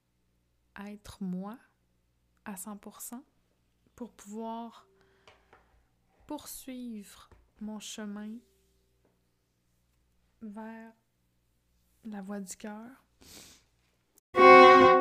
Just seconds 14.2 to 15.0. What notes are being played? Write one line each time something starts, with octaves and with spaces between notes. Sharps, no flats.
C4 F#4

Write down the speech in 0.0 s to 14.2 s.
être moi à 100%, pour pouvoir poursuivre mon chemin vers la voie du cœur,